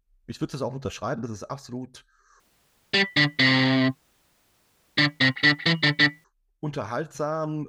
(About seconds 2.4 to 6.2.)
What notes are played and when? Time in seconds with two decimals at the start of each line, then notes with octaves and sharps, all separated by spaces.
2.94 G3
3.17 D3
3.39 C3
4.98 D3
5.21 C3
5.44 D3
5.66 E3
5.83 D3
6.00 D3